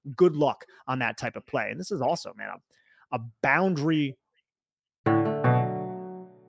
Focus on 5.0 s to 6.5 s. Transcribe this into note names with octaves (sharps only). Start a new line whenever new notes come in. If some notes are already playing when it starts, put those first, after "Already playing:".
A2 D3
A3
B2 F#3